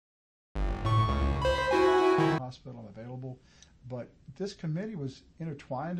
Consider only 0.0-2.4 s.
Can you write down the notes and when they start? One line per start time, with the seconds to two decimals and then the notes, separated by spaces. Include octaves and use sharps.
0.55 G1
0.85 A2 C#6
1.08 C#2
1.42 C5 B5
1.71 E4 F#4 G#5
2.18 D#3 E4